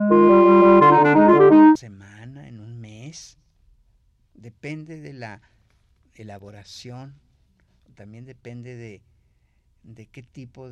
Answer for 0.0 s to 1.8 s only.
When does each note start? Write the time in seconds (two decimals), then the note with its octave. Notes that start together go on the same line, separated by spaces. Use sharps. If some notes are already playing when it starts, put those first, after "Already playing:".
Already playing: G#3
0.10 D#3 F4
0.29 G3
0.45 G3
0.62 G3
0.81 D3 F4
0.92 D#4
0.98 D3
1.04 D4
1.15 G#3 D#4
1.28 F4
1.33 D3
1.39 G4
1.51 G#3 D#4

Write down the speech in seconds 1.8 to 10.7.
semana, en un mes. Depende de la elaboración, también depende de, de qué tipo